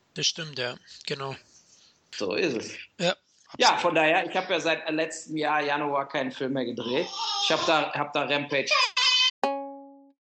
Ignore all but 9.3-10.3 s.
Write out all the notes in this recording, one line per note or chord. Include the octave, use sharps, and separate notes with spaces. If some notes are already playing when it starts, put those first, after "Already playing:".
C#4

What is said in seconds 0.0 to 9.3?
Das stimmt, ja, genau. So ist es. Ja. Ja, von daher, ich habe ja seit letztem Jahr Januar keinen Film mehr gedreht. Ich habe da, hab da Rampage.